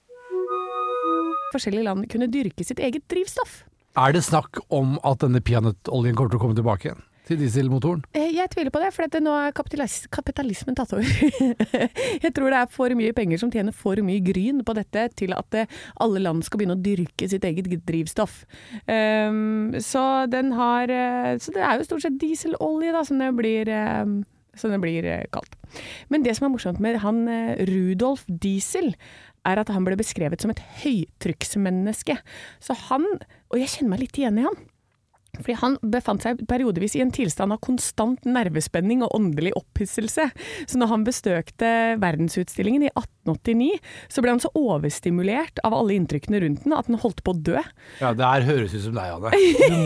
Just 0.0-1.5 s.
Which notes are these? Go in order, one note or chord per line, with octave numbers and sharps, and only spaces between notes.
B4
F#4
F#4 D#6
B4
B4
E4
C#5